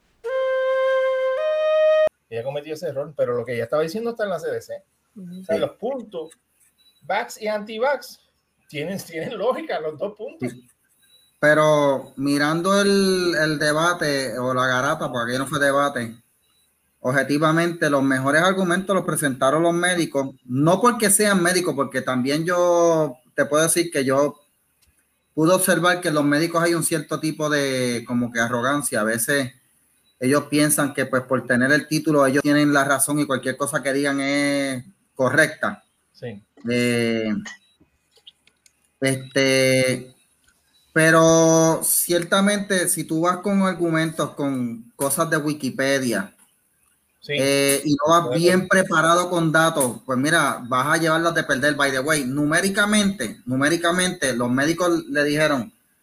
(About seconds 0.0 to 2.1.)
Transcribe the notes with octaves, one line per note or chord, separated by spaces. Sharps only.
A#4
C5
D#5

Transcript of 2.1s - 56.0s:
Ella cometió ese error, pero lo que ella estaba diciendo está en la CDC. O sea, los puntos, vax y anti-vax, tienen, tienen lógica los dos puntos. Pero mirando el, el debate o la garata, porque aquí no fue debate, objetivamente los mejores argumentos los presentaron los médicos, no porque sean médicos, porque también yo te puedo decir que yo pude observar que en los médicos hay un cierto tipo de como que arrogancia. A veces ellos piensan que pues por tener el título ellos tienen la razón y cualquier cosa que digan es correcta. Sí, Eh, este, pero ciertamente, si tú vas con argumentos, con cosas de Wikipedia sí. eh, y no vas bien preparado con datos, pues mira, vas a llevarlas de perder. By the way, numéricamente, numéricamente, los médicos le dijeron,